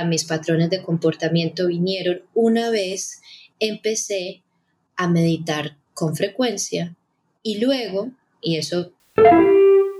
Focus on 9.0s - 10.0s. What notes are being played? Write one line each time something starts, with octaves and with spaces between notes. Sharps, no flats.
A4
F5
E4
G4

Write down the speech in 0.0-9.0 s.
mis patrones de comportamiento vinieron una vez empecé a meditar con frecuencia y luego, y eso